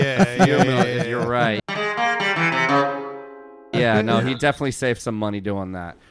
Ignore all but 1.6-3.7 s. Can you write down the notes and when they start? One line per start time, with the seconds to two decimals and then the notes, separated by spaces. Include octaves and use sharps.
1.68 G3
1.75 G#3
1.97 A#3
2.20 G3
2.36 E3
2.52 C3
2.69 C#3